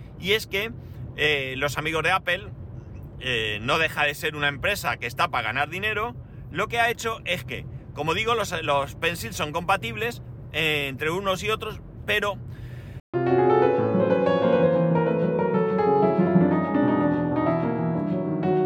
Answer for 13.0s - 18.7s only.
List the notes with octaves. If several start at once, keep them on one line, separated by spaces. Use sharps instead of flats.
C3 F4
C#4 F#4
G#4
C#4 A4
C#4 B4
A2
F#3
C5
C#4 B4
F3 C#5
A#3 C5
B4
E3 C5
E3
E3 A#4
A3 B4
F#3 B4
F#3 A#4
F#3 A4
F#3
G#4
C#3
F#3 E4
F#2 F4
E4
F#2
D4
C#4 D#4
G#3
D4
B2
D#4
E2 D4
E2
B2 D#4
E3 E4
A#3
E3
G2
F#3
D#3
F#3 F#4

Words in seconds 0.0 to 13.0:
y es que eh, los amigos de Apple eh, no deja de ser una empresa que está para ganar dinero, lo que ha hecho es que, como digo, los, los pencils son compatibles eh, entre unos y otros, pero